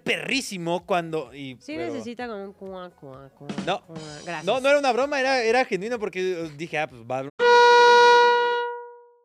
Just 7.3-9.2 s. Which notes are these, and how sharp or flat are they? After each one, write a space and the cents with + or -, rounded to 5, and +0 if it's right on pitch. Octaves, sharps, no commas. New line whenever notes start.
B4 -45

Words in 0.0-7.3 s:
perrísimo cuando. Y, Sí pero- necesita como un cuá, cuá, cuá, No. Gracias. No, no era una broma, era, era genuino porque dije, ah, pues va a haber